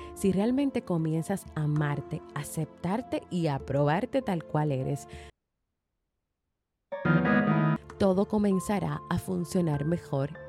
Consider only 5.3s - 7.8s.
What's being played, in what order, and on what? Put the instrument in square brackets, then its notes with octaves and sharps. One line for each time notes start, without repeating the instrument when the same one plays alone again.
[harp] C#5 D5 A#5
[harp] E2 [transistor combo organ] D#3 F3
[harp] G#2 D#5 F#5 [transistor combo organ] G#3 A#3 B3
[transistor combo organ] D#3 [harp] A3 E4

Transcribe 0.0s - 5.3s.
si realmente comienzas a amarte, aceptarte y aprobarte tal cual eres,